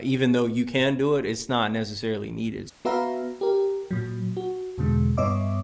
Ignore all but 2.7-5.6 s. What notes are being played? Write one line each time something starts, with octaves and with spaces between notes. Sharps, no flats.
B3 F#4 B4 E5 F5 A#5
G4 A#4
A#2 F#3
F#4
E2 B2 D3 G#3
G2 B3 C#5 D#5 E5 D6